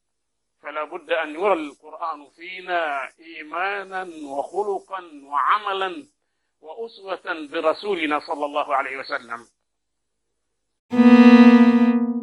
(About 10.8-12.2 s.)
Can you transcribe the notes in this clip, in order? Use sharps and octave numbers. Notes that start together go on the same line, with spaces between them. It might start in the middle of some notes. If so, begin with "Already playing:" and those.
A#3 B3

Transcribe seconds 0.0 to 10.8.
فلا بد أن يرى القرآن فينا إيمانا وخلقا وعملا وأسوة برسولنا صلى الله عليه وسلم.